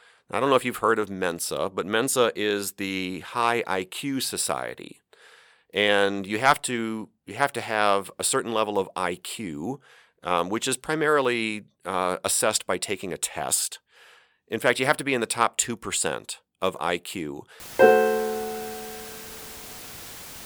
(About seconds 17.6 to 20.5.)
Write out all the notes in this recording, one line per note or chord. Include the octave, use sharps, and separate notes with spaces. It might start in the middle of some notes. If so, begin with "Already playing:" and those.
A3 F#4 C5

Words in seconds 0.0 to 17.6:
I don't know if you've heard of Mensa, but Mensa is the high IQ society. And you have to you have to have a certain level of IQ, um, which is primarily uh, assessed by taking a test. In fact, you have to be in the top two percent of IQ